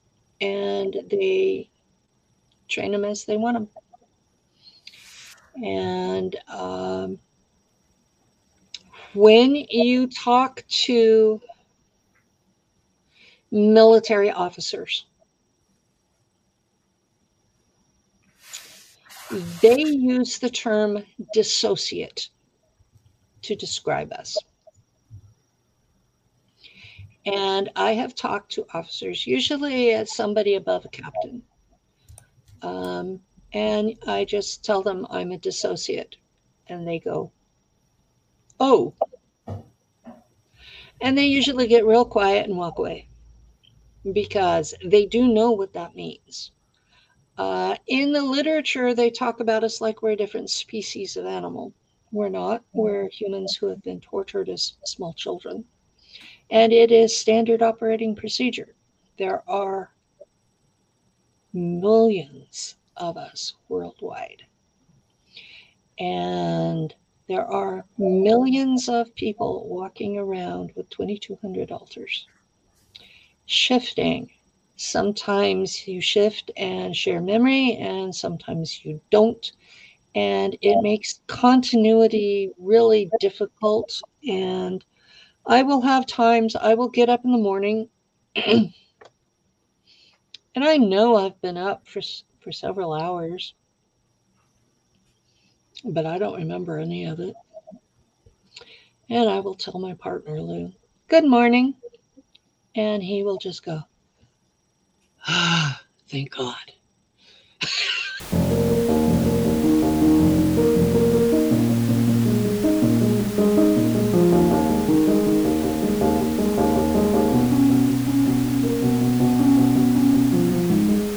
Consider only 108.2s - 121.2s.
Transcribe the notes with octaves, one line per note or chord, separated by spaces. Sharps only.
F1
A#3
A#3
D#2
F1
A#3
D#2
D#3
D#2
D#3
F1
D#3
A#3
F1
A#3
A#3
D#4
A#2
A#2
A#2
A#2
G#3
G#3
D#4
A#2
G#3
G#3
G#3
D#4
A#2
G#3
F3
D#2
D#2
G#3
D#3
G#3
D#3
D#2
D#2
G#3
D#2
D#2
G#3
D#2
D#2
G#3
D#2
B2
C#4
B2
B2
C#4
B2
C#4
A#3
B2
B2
B2
C#4
B2
B2
C#4
B2
F3
F3
G#2
G#3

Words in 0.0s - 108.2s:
and they train them as they want them. And um, when you talk to military officers, they use the term dissociate to describe us. And I have talked to officers, usually as somebody above a captain. Um, and I just tell them I'm a dissociate. And they go, Oh. And they usually get real quiet and walk away because they do know what that means. Uh, in the literature, they talk about us like we're a different species of animal. We're not. We're humans who have been tortured as small children. And it is standard operating procedure. There are millions of us worldwide. And there are millions of people walking around with 2,200 alters, shifting. Sometimes you shift and share memory, and sometimes you don't. And it makes continuity really difficult. And I will have times I will get up in the morning, and I know I've been up for, for several hours but I don't remember any of it. And I will tell my partner, Lou, good morning. And he will just go, ah, thank God.